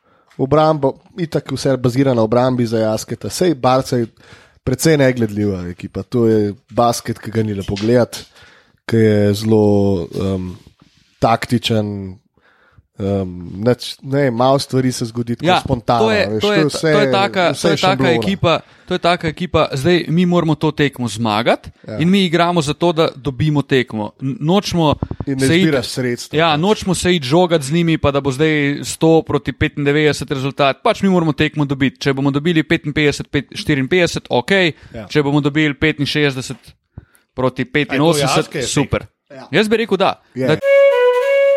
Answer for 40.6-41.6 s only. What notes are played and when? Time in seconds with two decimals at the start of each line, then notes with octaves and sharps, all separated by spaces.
40.62 C#5
40.91 B4
41.13 B4
41.21 C#5